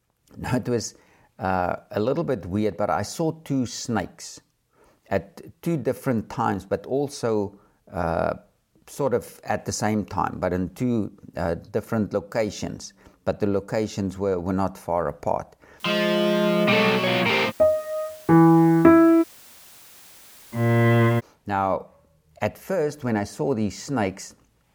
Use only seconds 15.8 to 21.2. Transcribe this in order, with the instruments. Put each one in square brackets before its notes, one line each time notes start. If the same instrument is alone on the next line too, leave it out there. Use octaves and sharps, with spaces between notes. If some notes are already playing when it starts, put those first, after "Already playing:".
[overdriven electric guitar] F3 [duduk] G#3
[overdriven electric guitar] B2 F#3 [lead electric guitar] G3 A4
[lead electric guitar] F4 C#5
[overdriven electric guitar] A2 C4 [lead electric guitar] G4 A#4
[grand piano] D#5
E3
E4
[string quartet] A#2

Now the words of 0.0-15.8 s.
it was uh, a little bit weird, but I saw two snakes at two different times, but also uh, sort of at the same time, but in two uh, different locations. But the locations were, were not far apart.